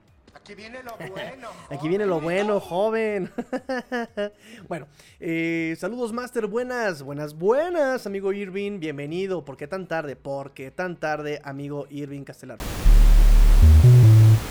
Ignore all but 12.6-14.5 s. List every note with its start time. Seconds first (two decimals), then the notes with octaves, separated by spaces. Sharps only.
12.85 D1
13.62 D#2
13.83 B2
14.03 A2